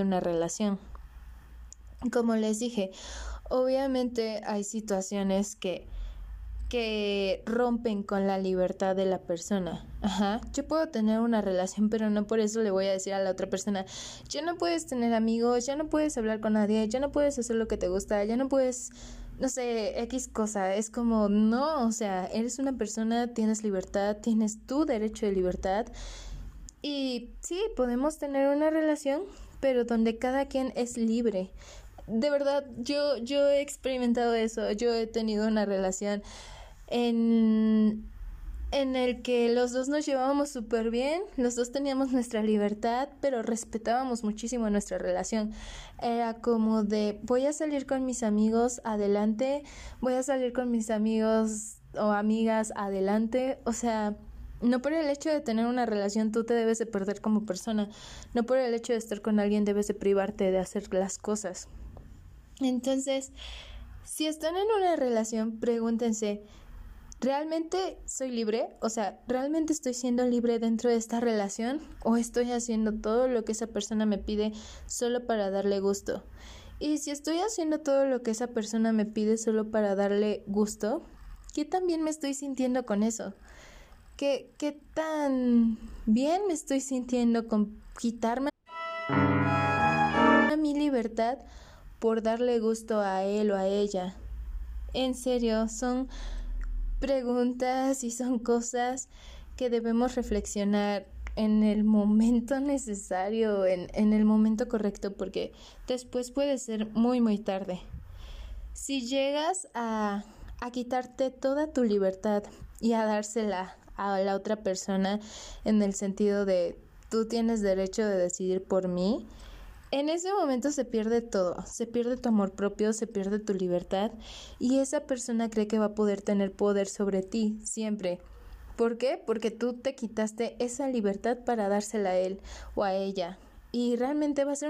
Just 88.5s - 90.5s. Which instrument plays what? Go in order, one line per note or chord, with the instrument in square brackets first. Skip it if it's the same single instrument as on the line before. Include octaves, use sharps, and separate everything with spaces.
[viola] E5 B5
[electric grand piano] G2 C#3
[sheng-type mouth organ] E5 [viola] G#5
[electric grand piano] D#2
[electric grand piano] A#3 G4 [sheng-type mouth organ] C#4 D#4 A4 [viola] D5 A5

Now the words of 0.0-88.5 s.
una relación. Como les dije, obviamente hay situaciones que que rompen con la libertad de la persona. Ajá, yo puedo tener una relación, pero no por eso le voy a decir a la otra persona, ya no puedes tener amigos, ya no puedes hablar con nadie, ya no puedes hacer lo que te gusta, ya no puedes, no sé, X cosa. Es como, no, o sea, eres una persona, tienes libertad, tienes tu derecho de libertad. Y sí, podemos tener una relación, pero donde cada quien es libre. De verdad, yo, yo he experimentado eso, yo he tenido una relación en, en el que los dos nos llevábamos súper bien, los dos teníamos nuestra libertad, pero respetábamos muchísimo nuestra relación. Era como de voy a salir con mis amigos adelante, voy a salir con mis amigos o amigas adelante, o sea, no por el hecho de tener una relación tú te debes de perder como persona, no por el hecho de estar con alguien debes de privarte de hacer las cosas. Entonces, si están en una relación, pregúntense, ¿Realmente soy libre? O sea, ¿realmente estoy siendo libre dentro de esta relación? ¿O estoy haciendo todo lo que esa persona me pide solo para darle gusto? Y si estoy haciendo todo lo que esa persona me pide solo para darle gusto, ¿qué tan bien me estoy sintiendo con eso? ¿Qué, qué tan bien me estoy sintiendo con quitarme